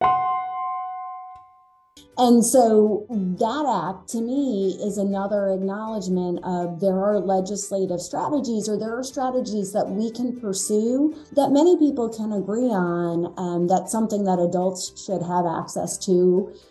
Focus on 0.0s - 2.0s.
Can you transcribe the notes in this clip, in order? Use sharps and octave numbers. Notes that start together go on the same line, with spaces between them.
F#5 C6